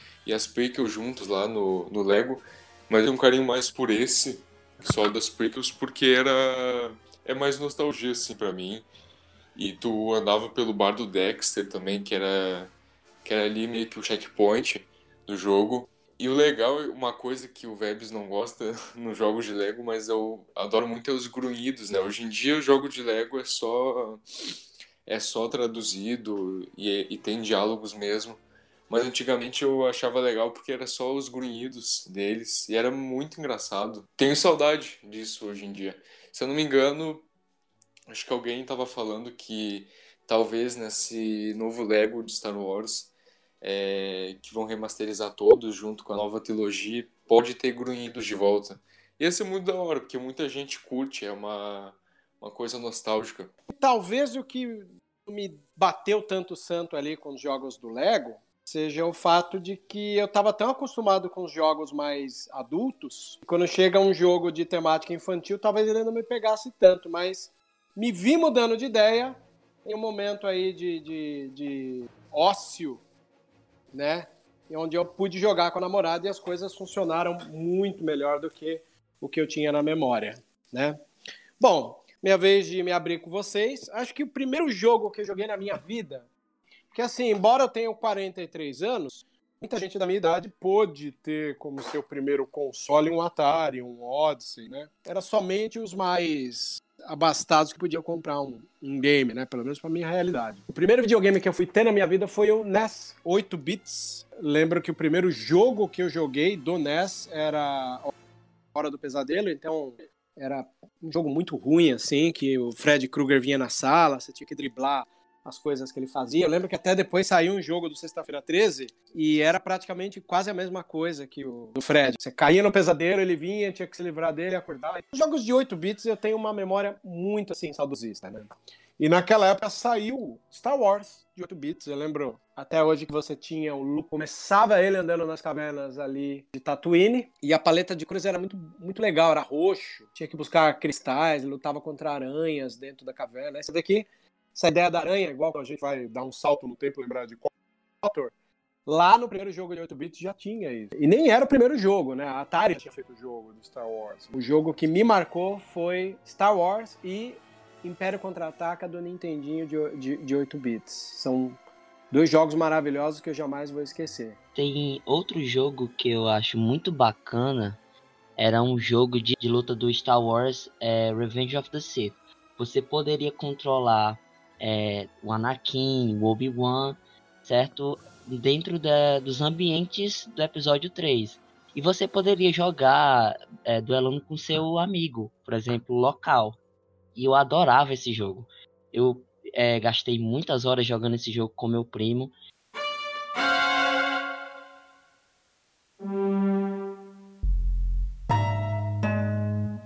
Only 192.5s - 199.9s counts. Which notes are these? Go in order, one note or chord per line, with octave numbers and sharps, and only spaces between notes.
D5
C#4 C5 F5 F#5
G3
F1
G#2 E5 A#5
G#3